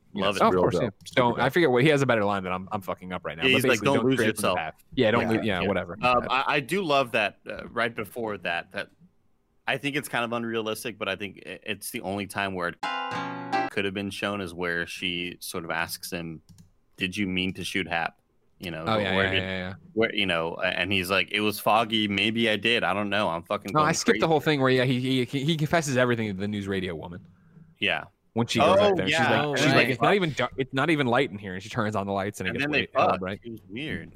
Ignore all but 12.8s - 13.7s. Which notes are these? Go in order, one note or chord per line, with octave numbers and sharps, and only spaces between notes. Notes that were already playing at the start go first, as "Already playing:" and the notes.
C4 B4 F5 G#5
B2 F3 C#4
D4 E4 F4 G4 E5 G5